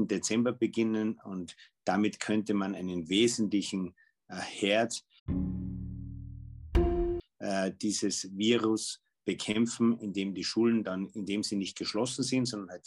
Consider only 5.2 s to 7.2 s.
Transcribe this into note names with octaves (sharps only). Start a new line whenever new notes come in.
D#1 F#3 C#4
F4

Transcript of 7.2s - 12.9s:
äh, dieses Virus bekämpfen, indem die Schulen dann, indem sie nicht geschlossen sind, sondern halt